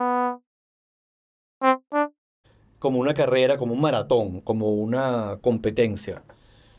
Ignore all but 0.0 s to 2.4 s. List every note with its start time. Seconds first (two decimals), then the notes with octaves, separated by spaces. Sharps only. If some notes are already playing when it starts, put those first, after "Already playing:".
Already playing: B3
1.62 C4
1.93 D4